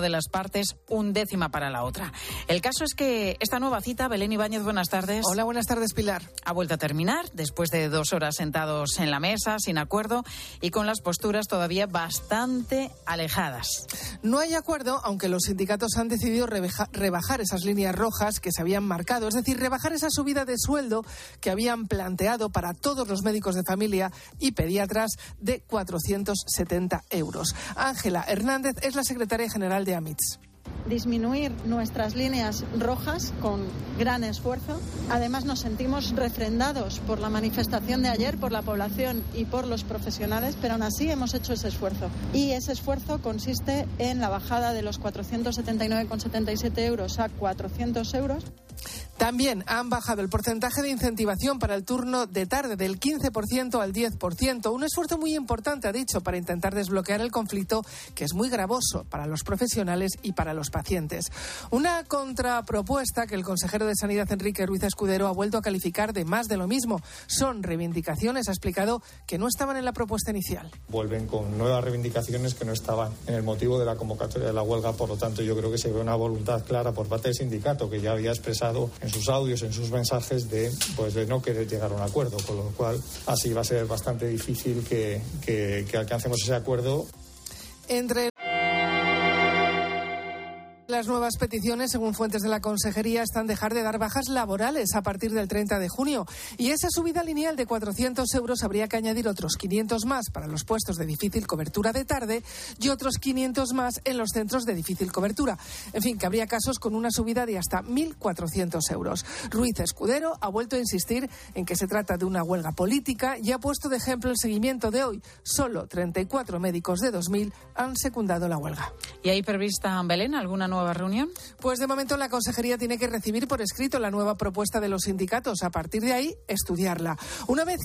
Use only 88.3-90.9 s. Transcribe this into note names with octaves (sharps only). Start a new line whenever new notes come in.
F2 E3 G4 F5 G5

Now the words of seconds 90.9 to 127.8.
las nuevas peticiones, según fuentes de la Consejería, están dejar de dar bajas laborales a partir del 30 de junio. Y esa subida lineal de 400 euros habría que añadir otros 500 más para los puestos de difícil cobertura de tarde y otros 500 más en los centros de difícil cobertura. En fin, que habría casos con una subida de hasta 1.400 euros. Ruiz Escudero ha vuelto a insistir en que se trata de una huelga política y ha puesto de ejemplo el seguimiento de hoy. Solo 34 médicos de 2.000 han secundado la huelga. ¿Y hay prevista, Belén, alguna nueva reunión? Pues de momento la Consejería tiene que recibir por escrito la nueva propuesta de los sindicatos. A partir de ahí, estudiarla. Una vez